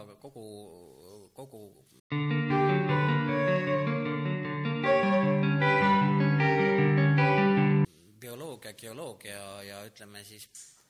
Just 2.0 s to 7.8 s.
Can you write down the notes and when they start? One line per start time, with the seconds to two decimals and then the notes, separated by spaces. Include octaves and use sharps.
2.12 D3
2.31 A#3
2.50 D3 G4
2.69 F#3
2.89 D3 B4
3.08 A#3
3.28 D3 C#5
3.47 F#3
3.67 D3
3.87 A#3
4.06 D3
4.25 F#3
4.45 D3
4.65 A#3
4.84 G4 C#5
5.03 G3
5.23 D3
5.43 C#4
5.61 G4 B4
5.82 G3
6.01 D3
6.20 C#4
6.39 G4 A#4
6.59 G3
6.78 D3
6.98 C#4
7.17 G4 B4
7.38 G3
7.57 D3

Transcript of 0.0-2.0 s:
kogu, kogu